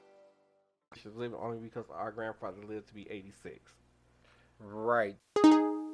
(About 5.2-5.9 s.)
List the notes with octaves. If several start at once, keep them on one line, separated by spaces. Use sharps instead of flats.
G#4
D#4
G#4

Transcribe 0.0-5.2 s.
living only because our grandfather lived to be 86. Right.